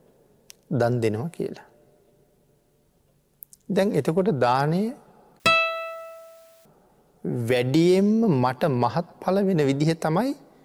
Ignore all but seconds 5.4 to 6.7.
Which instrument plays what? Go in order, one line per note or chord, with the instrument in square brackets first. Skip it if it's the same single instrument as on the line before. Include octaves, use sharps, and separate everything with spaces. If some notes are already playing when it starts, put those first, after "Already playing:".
[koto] E5